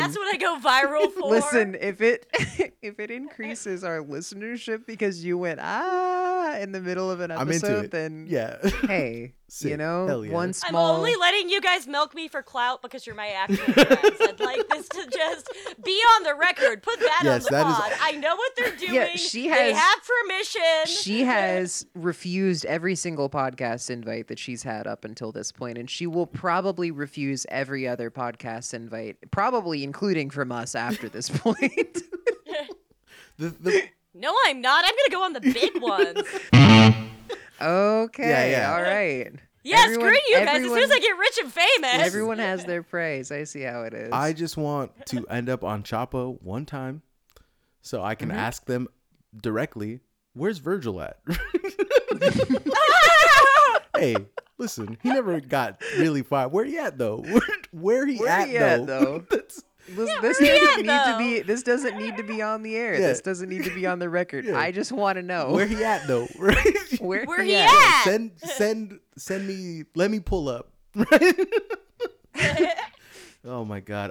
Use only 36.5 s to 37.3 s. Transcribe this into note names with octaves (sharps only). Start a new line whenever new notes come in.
B2
C#3
G2
A2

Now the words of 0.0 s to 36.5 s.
That's what I go viral for. Listen, if it if it increases our listenership because you went ah in the middle of an I'm episode, into it. then yeah. hey, you know, Hell yeah. one I'm only letting you guys milk me for clout because you're my actual friends. I'd like this to just be on the record. Put that Yes, on the that is- pod. I know what they're doing. Yeah, she has. They have permission. she has refused every single podcast invite that she's had up until this point, and she will probably refuse every other podcast invite, probably including from us after this point. The, the, No, I'm not. I'm gonna go on the big ones.